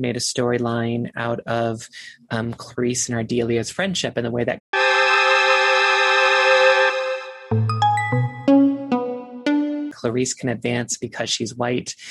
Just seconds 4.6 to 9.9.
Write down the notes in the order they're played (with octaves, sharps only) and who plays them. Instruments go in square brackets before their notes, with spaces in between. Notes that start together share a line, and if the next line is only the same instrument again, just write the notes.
[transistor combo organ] G4 G#5 A5 [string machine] C5 D#6 E6
[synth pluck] A2
D#6
G#5
B6
B2
C#4
B3
D4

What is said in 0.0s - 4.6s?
made a storyline out of um, Clarice and Ardelia's friendship and the way that